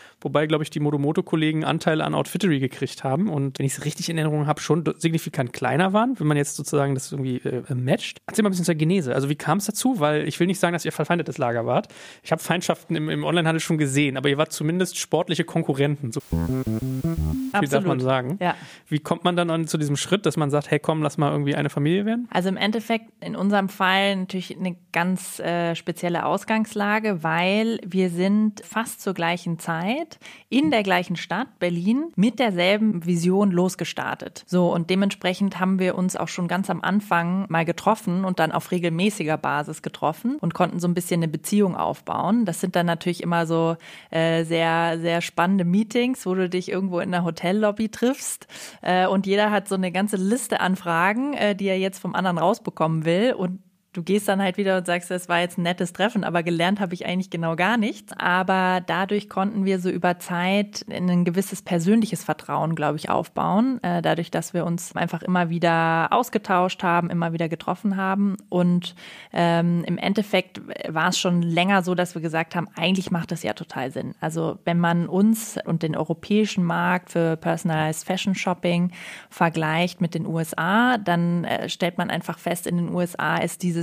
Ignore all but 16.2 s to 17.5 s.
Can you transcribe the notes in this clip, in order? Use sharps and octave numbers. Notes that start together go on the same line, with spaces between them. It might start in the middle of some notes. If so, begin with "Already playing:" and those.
E2
C3
A2
C3
E3
D#2
C4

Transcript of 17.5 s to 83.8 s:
viel Absolut. darf man sagen. Ja. Wie kommt man dann an zu diesem Schritt, dass man sagt, hey komm, lass mal irgendwie eine Familie werden? Also im Endeffekt in unserem Fall natürlich eine ganz äh, spezielle Ausgangslage, weil wir sind fast zur gleichen Zeit in der gleichen Stadt Stadt Berlin mit derselben Vision losgestartet. So und dementsprechend haben wir uns auch schon ganz am Anfang mal getroffen und dann auf regelmäßiger Basis getroffen und konnten so ein bisschen eine Beziehung aufbauen. Das sind dann natürlich immer so äh, sehr sehr spannende Meetings, wo du dich irgendwo in der Hotellobby triffst äh, und jeder hat so eine ganze Liste an Fragen, äh, die er jetzt vom anderen rausbekommen will und du gehst dann halt wieder und sagst, es war jetzt ein nettes Treffen, aber gelernt habe ich eigentlich genau gar nichts. Aber dadurch konnten wir so über Zeit ein gewisses persönliches Vertrauen, glaube ich, aufbauen. Äh, dadurch, dass wir uns einfach immer wieder ausgetauscht haben, immer wieder getroffen haben. Und ähm, im Endeffekt war es schon länger so, dass wir gesagt haben, eigentlich macht das ja total Sinn. Also wenn man uns und den europäischen Markt für Personalized Fashion Shopping vergleicht mit den USA, dann äh, stellt man einfach fest, in den USA ist dieses